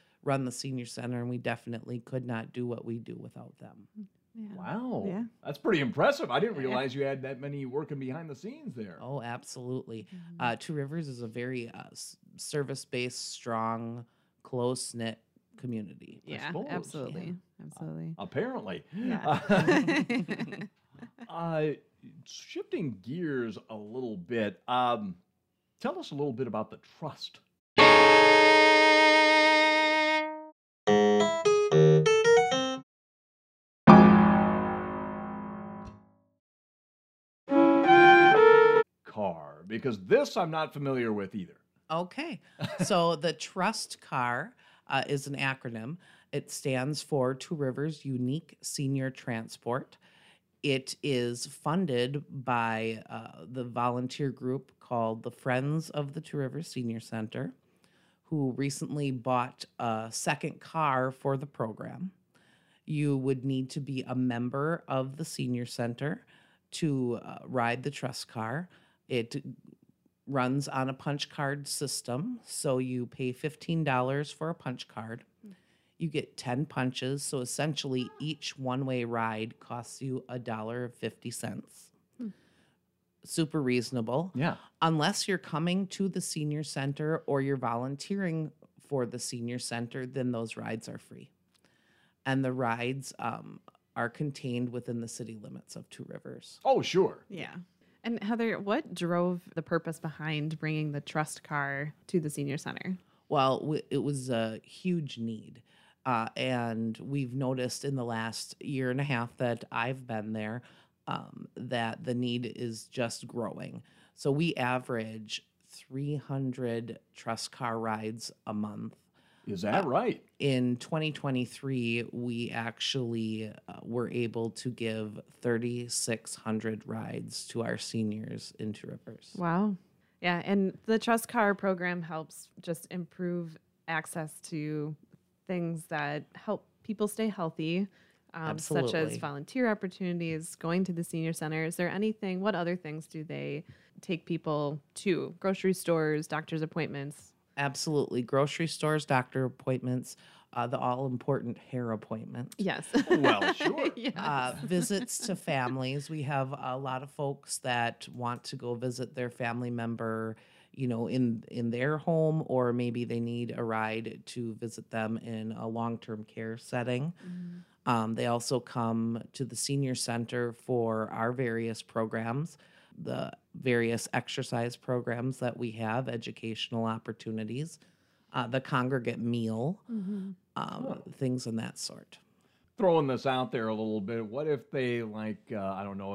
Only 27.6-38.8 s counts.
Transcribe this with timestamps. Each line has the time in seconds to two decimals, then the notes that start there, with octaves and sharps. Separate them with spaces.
27.78 D#4 G#4 A4 C#5
30.88 G#2
31.20 E4
31.45 G#4
31.72 D#2
32.06 A4
32.25 A#4
32.37 F#5
32.52 C4
33.87 G#1 F2 G#2 G5 G#5 D6
37.50 C#4 E4
37.88 F4 G5
38.35 A4 A#4